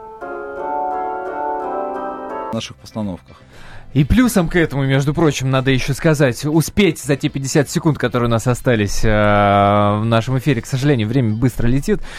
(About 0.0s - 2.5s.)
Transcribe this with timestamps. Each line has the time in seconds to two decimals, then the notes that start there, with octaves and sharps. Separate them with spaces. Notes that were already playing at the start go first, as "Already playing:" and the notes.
Already playing: A3
0.21 G#3 C#4 F4
0.56 F#3 A3 D4
0.91 E4 A4 C#5 F5
1.25 F#3 A3 D4 F#4
1.60 G3 C4 E4
1.94 G3 C4 D#4
2.29 E4 A4 C#5